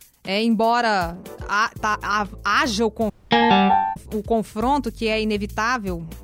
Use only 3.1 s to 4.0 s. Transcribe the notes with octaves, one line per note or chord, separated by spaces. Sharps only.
A#3 G#5
A5
G3 F#5 G#5
G5 A5